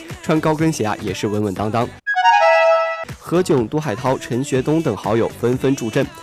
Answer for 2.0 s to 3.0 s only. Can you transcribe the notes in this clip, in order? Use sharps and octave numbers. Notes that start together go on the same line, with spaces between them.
G#6
F#5
A#5
G#5
E5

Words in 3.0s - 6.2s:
何炅、杜海涛、陈学冬等好友纷纷助阵，